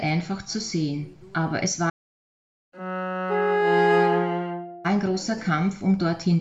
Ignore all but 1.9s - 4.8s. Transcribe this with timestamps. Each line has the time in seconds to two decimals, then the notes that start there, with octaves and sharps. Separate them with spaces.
2.77 F#3
3.30 G#4
3.64 F3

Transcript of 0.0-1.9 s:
einfach zu sehen. Aber es war